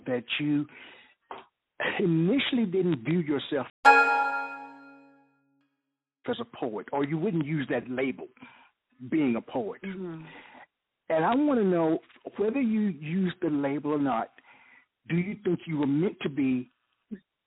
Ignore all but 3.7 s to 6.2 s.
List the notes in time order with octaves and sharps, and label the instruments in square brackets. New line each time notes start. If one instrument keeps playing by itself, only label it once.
[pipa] C#3 C#4 A#4 G#5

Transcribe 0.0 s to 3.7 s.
that you initially didn't view yourself